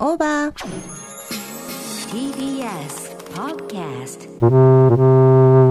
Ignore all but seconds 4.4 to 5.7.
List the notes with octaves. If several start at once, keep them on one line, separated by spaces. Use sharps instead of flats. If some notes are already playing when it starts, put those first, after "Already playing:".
A#2
C3
A#2
C3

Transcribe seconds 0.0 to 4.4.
オーバー。TBS Podcast